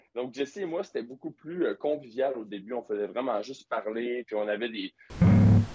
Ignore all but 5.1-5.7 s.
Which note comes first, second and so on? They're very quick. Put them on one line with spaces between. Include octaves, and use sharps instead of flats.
F3 G#2 G3 A#3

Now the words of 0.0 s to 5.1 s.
Donc, Jessie et moi, c'était beaucoup plus euh, convivial au début. On faisait vraiment juste parler, puis on avait des,